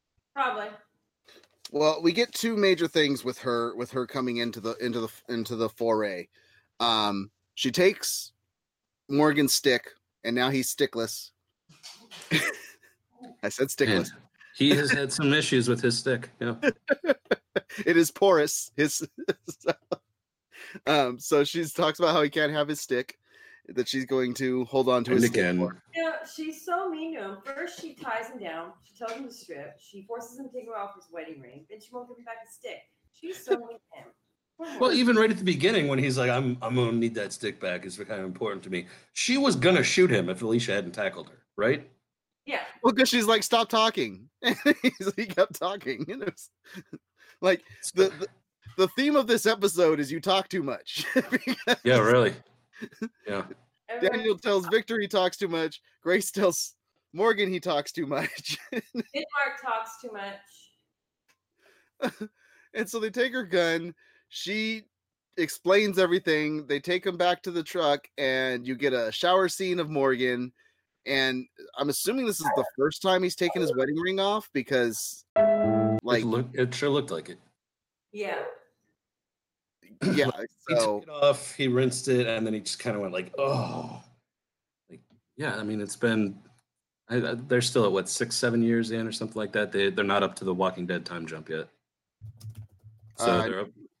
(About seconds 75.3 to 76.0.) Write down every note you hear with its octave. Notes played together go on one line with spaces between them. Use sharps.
G#3 E5
A2